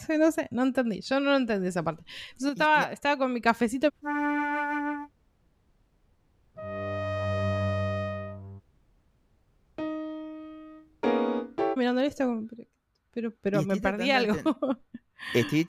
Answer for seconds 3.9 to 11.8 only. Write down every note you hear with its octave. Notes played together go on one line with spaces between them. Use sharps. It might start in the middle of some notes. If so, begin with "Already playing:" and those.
D4
G2 D#5
D#4
A#3 B3 C#4 D#4 G#4 A#4
E4 G4 A4 C#5